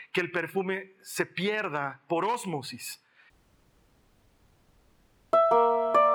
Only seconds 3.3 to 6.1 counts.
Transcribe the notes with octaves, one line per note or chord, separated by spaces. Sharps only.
E5
A#3
D5